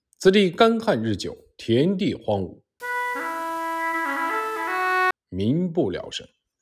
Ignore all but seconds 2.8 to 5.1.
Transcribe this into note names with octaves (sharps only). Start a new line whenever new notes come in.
B4
C#4
E4
E4
C#4
E4
A4
E4
F#4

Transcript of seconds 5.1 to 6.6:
民不聊生。